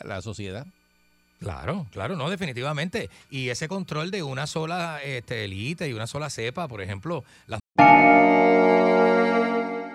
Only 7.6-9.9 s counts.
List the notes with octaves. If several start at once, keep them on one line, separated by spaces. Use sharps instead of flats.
F#2 A#3 D4 D#5 F5 G#5 A5 C#7